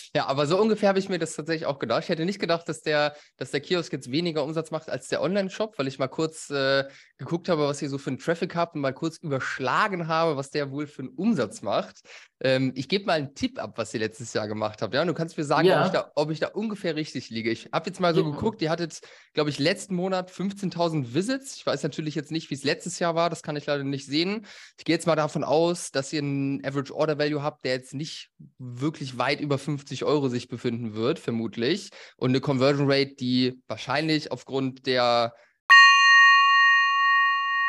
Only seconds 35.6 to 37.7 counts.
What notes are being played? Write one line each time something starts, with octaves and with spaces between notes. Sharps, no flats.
C#6 A#6 F7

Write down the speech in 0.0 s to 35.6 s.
Ja, aber so ungefähr habe ich mir das tatsächlich auch gedacht. Ich hätte nicht gedacht, dass der, dass der Kiosk jetzt weniger Umsatz macht als der Online-Shop, weil ich mal kurz äh, geguckt habe, was ihr so für einen Traffic habt und mal kurz überschlagen habe, was der wohl für einen Umsatz macht. Ähm, ich gebe mal einen Tipp ab, was ihr letztes Jahr gemacht habt. Ja, und du kannst mir sagen, Ja. ob, ich da, ob ich da ungefähr richtig liege. Ich habe jetzt mal so Ja. geguckt, ihr hattet, glaube ich, letzten Monat 15.000 Visits. Ich weiß natürlich jetzt nicht, wie es letztes Jahr war. Das kann ich leider nicht sehen. Ich gehe jetzt mal davon aus, dass ihr einen Average Order Value habt, der jetzt nicht wirklich weit über 50 Euro sich befinden wird, vermutlich. Und eine Conversion Rate, die wahrscheinlich aufgrund der